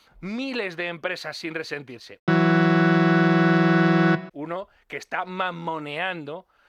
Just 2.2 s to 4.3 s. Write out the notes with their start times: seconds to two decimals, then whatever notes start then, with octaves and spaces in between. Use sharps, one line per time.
2.28 E3 F#3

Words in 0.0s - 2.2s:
miles de empresas sin resentirse?